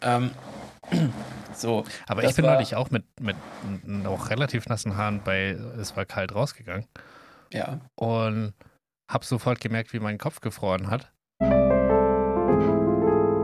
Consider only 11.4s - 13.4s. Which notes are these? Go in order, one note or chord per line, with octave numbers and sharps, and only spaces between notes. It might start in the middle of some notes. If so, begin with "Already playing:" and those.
Already playing: C2 C3 G#3 E5
D5
C5
A4
F4
G#2 E3 A3 C4 G#4
E4
F4
A4
G#4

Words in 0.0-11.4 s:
Ähm, so. Aber ich bin neulich auch mit, mit noch relativ nassen Haaren bei Es war kalt rausgegangen. Ja. Und habe sofort gemerkt, wie mein Kopf gefroren hat.